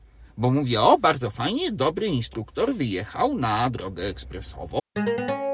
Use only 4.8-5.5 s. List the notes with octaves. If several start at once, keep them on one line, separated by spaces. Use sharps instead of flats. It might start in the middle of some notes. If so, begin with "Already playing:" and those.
G#3
A#3
B3
C#4